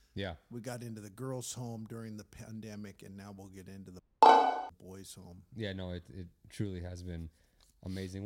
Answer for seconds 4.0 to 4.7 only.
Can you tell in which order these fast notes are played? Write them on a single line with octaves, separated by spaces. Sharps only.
A5 G5 F#5